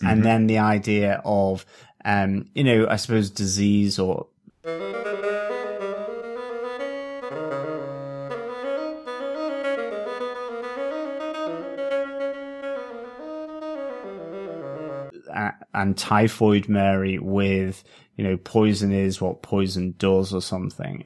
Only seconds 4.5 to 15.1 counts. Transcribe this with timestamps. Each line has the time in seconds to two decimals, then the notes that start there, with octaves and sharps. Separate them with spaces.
4.66 E3
4.80 G3
4.93 A#3
5.04 G#3
5.13 G3
5.22 G#3
5.50 B3
5.64 G#3
5.79 G3
5.93 G#3
6.07 A#3
6.22 A#3
6.36 B3
6.51 A#3
6.64 B3
6.79 C#4
7.22 B3
7.31 C#3
7.35 D#3
7.50 C#3
7.64 D#3
7.79 C#3
8.30 B3
8.35 A#3
8.49 B3
8.64 C#4
8.77 D#4
9.06 B3
9.20 C#4
9.36 D#4
9.49 C#4
9.64 C#4
9.77 A#3
9.91 G#3
10.06 B3
10.20 B3
10.35 B3
10.49 A#3
10.63 B3
10.77 C#4
10.91 D#4
11.06 C#4
11.20 D#4
11.34 D#4
11.48 E3
11.62 C#4
11.77 C#4
11.90 C#4
12.05 C#4
12.20 C#4
12.33 C#4
12.62 C#4
12.76 B3
12.91 A#3
13.05 B3
13.20 D#4
13.47 D#4
13.62 D#4
13.76 C#4
13.90 B3
14.04 G3
14.18 E3
14.33 G3
14.47 E3
14.62 C#3
14.76 D#3
14.90 C#3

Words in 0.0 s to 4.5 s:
And then the idea of, um, you know, I suppose disease or,